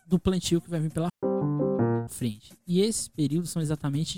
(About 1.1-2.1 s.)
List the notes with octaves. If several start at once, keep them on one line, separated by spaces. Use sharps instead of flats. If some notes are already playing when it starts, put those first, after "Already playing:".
G3 C4
D3
G3 C4
A#2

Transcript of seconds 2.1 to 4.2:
frente. E esses períodos são exatamente